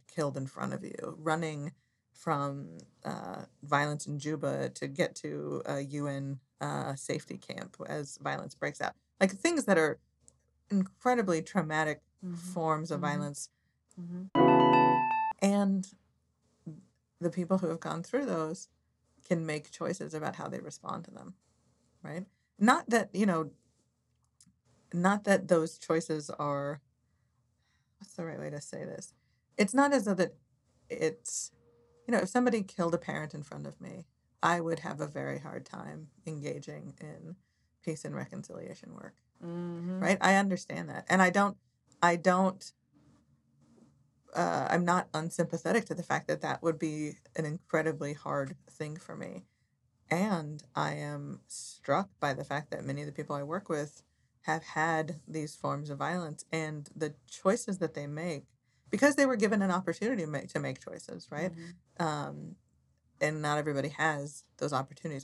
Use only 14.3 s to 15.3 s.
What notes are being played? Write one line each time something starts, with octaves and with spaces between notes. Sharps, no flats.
C#3 E3 B3 F#4 B5
A5
B5
A5
A5